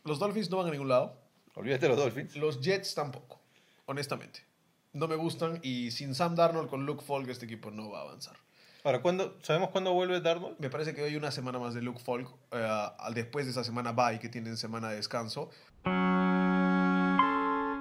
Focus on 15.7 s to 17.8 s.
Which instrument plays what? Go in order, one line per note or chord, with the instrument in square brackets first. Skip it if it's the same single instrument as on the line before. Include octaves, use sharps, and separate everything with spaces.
[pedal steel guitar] F#3 [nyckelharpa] C#4
[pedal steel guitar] A4 C6